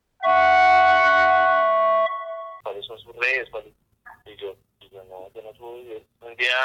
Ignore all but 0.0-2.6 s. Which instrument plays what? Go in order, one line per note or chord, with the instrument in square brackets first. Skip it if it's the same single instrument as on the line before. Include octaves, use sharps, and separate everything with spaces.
[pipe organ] E5 C#6 [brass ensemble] F#5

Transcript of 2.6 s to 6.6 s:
¿cuáles son sus redes? ¿Cuáles?" Y yo, y yo no, yo no subo videos. Un día